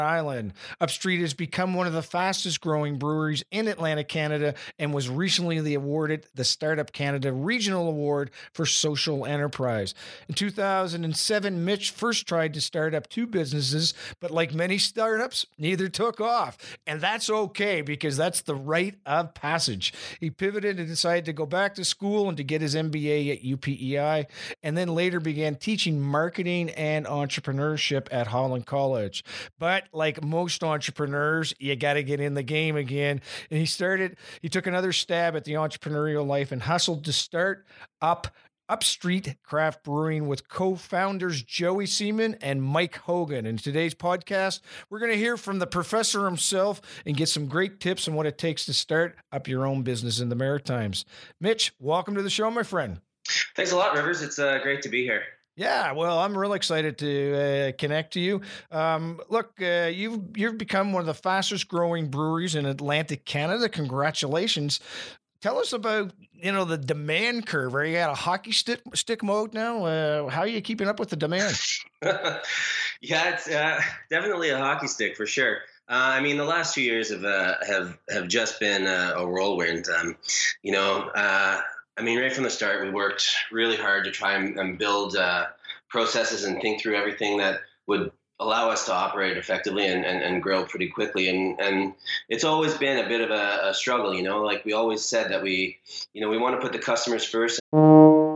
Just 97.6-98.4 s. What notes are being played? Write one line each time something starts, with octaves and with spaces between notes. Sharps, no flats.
D#3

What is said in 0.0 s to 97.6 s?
Island. Upstreet has become one of the fastest growing breweries in Atlantic Canada and was recently awarded the Startup Canada Regional Award for Social Enterprise. In 2007, Mitch first tried to start up two businesses, but like many startups, neither took off. And that's okay because that's the rite of passage. He pivoted and decided to go back to school and to get his MBA at UPEI, and then later began teaching marketing and entrepreneurship at Holland College. But like most entrepreneurs, you got to get in the game again. And he started, he took another stab at the entrepreneurial life and hustled to start up Upstreet Craft Brewing with co founders Joey Seaman and Mike Hogan. In today's podcast, we're going to hear from the professor himself and get some great tips on what it takes to start up your own business in the Maritimes. Mitch, welcome to the show, my friend. Thanks a lot, Rivers. It's uh, great to be here. Yeah, well, I'm really excited to uh, connect to you. Um, look, uh, you've you've become one of the fastest growing breweries in Atlantic Canada. Congratulations! Tell us about you know the demand curve. Are you at a hockey stick stick mode now? Uh, how are you keeping up with the demand? yeah, it's uh, definitely a hockey stick for sure. Uh, I mean, the last few years have uh, have have just been a whirlwind. Um, you know, I mean, right from the start, we worked really hard to try and, and build uh, processes and think through everything that would allow us to operate effectively and, and, and grow pretty quickly. And, and it's always been a bit of a, a, struggle, you know, like we always said that we, you know, we want to put the customers first.